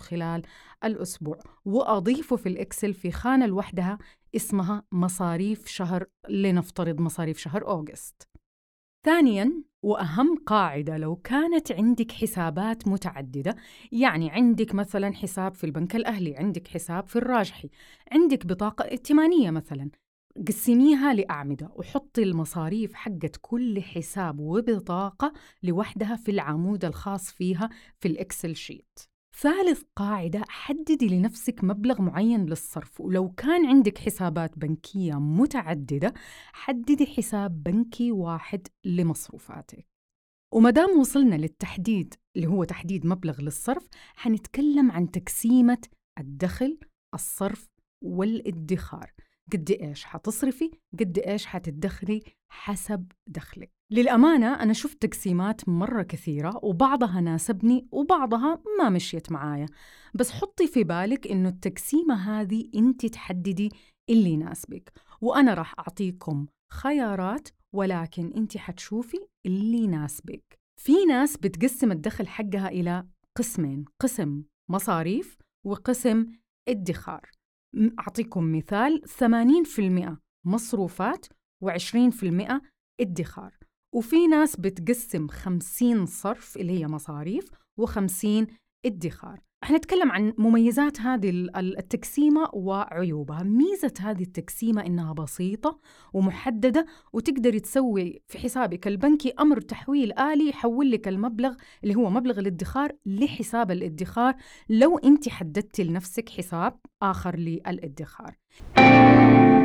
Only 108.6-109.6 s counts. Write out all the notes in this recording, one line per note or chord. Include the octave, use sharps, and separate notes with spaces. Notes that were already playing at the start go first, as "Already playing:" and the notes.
A#2 D3 F3 A3 C4 F#4 G5